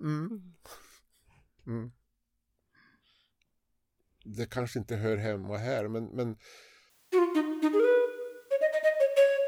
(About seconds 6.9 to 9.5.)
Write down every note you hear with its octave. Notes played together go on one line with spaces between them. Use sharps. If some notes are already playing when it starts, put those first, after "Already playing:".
F#4
F4
D#4
D#4
G#4
A#4
B4
C#5
D#5
D#5
D#5
C#5
C#5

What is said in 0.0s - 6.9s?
Mm. Mm. Det kanske inte hör hemma här, men, men